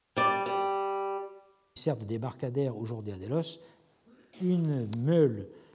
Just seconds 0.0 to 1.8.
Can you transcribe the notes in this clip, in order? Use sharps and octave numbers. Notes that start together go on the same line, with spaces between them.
G3 D5
G3